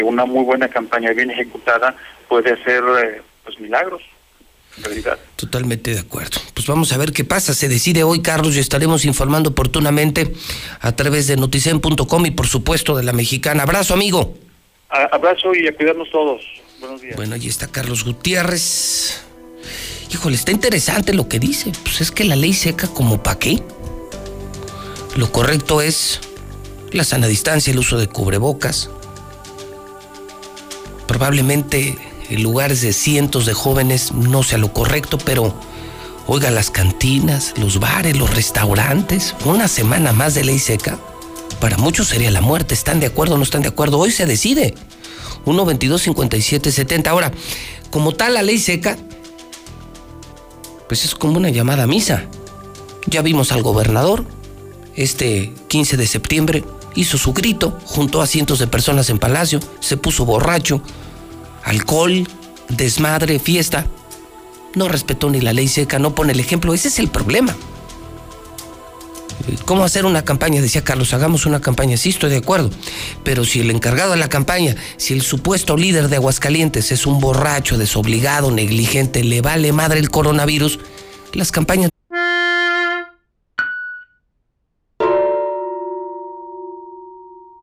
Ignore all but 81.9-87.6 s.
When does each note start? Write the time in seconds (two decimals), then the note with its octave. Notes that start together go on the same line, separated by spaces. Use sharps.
82.13 F4
83.59 F#6
85.00 F4 F#4 A4 C5 D5 A#5